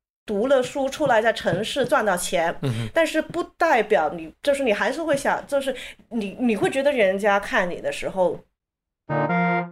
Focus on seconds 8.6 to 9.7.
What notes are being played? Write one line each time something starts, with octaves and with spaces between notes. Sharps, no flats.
A#2 D3 D#4
F3 A#4 F5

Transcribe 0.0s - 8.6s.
读了书出来，在城市赚到钱，嗯但是不代表你就是你还是会想，就是你你会觉得人家看你的时候，